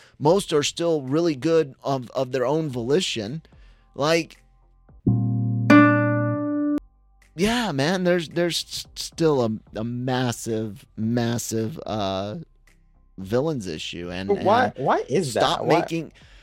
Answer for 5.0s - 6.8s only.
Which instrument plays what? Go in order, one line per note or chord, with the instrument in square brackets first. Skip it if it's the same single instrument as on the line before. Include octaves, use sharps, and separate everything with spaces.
[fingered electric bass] A#2 G3 C4
[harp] D4